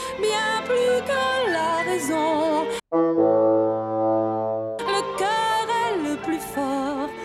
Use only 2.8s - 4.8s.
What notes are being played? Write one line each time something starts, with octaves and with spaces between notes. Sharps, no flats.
E3
A2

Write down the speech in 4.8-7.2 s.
le cœur